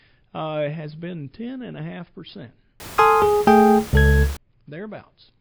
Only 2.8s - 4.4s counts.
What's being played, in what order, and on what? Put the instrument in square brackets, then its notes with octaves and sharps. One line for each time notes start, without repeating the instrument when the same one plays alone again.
[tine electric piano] A4 G#5 C6 D#6 F6
G#4
A3 G#4 G5
C#2 A4 G#6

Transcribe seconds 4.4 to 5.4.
thereabouts.